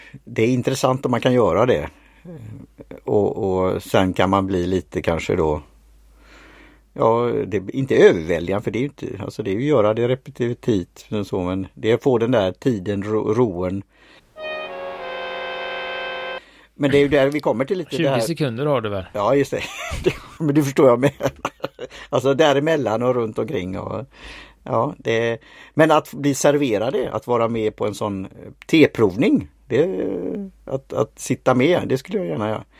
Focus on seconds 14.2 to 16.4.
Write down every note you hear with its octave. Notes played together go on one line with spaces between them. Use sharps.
D#2 C#3 F#3 D#5
C#5
C5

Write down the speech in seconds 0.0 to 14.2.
det är intressant om man kan göra det. Och, och sen kan man bli lite kanske då Ja, det är inte överväldigande för det är ju inte, alltså det är ju att göra det repetitivt. Så, men det är att få den där tiden, ro, roen.